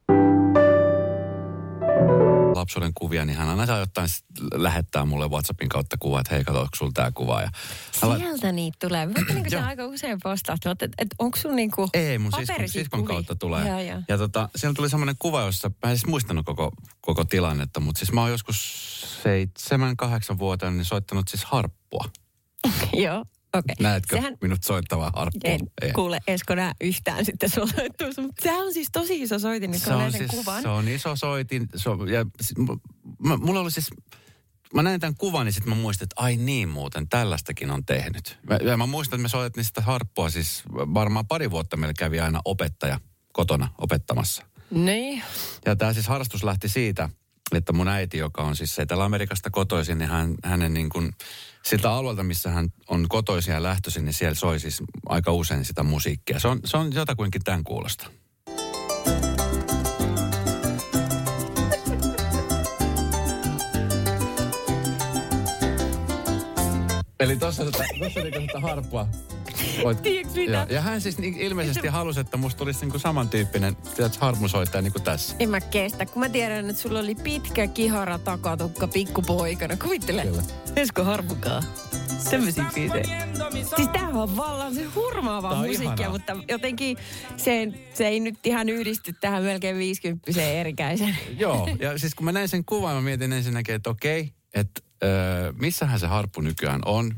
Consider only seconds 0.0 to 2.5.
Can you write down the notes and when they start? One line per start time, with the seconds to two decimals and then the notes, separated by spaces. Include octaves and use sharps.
0.09 G2 E3 G4
0.55 D5
1.81 E5
1.88 D5
1.96 E2 B2 F#3 C#5
2.08 B4
2.20 A4
2.27 D5
2.31 C#5